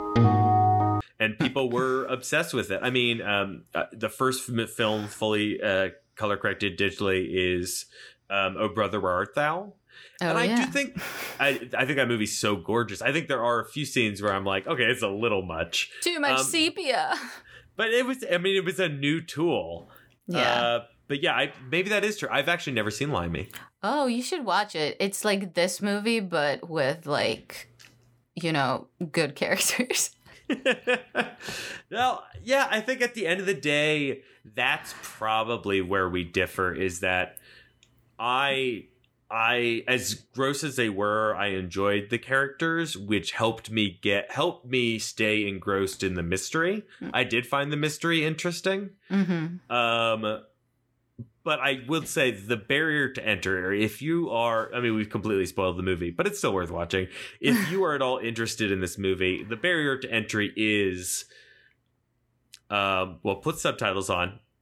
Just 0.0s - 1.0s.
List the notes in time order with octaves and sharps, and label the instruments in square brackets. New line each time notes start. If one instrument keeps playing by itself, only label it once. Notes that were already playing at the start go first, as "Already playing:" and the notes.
Already playing: [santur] G#3 D#4 G#4
[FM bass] A#2
[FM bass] G#2 [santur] F#4
[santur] D#4